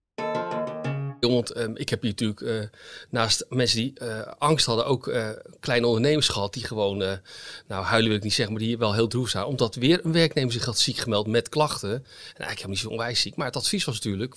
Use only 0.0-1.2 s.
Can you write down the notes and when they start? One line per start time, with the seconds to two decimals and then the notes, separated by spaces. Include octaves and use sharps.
0.18 D#2 A4
0.35 F3
0.51 D#2
0.67 D#2
0.84 C#3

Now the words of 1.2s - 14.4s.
om, want eh, ik heb hier natuurlijk eh, naast mensen die eh, angst hadden ook eh, kleine ondernemers gehad die gewoon, nou huilen wil ik niet zeggen, maar die wel heel droef zijn. Omdat weer een werknemer zich had ziek gemeld met klachten. En eigenlijk helemaal niet zo onwijs ziek, maar het advies was natuurlijk